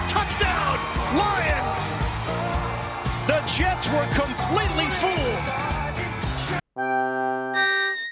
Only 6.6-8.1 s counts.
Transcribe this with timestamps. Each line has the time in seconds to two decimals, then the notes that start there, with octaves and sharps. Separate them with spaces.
6.78 C3 G5
7.55 G4 A#6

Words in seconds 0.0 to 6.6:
Touchdown. Lions. The Jets were completely fooled.